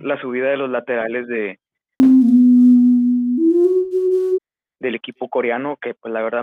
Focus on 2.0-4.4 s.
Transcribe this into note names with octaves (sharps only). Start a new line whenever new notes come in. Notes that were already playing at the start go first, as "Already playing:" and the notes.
Already playing: C4
A#3
B3
E4
F4
F#4
F#4
F#4